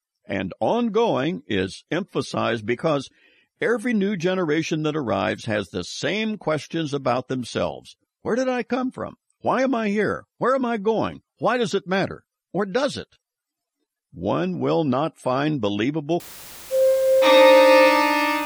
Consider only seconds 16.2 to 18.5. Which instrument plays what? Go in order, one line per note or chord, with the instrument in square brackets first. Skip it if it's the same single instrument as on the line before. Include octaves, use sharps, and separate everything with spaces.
[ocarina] C5
[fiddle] D4 D#4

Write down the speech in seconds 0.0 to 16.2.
And ongoing is emphasized because every new generation that arrives has the same questions about themselves. Where did I come from? Why am I here? Where am I going? Why does it matter? Or does it? One will not find believable,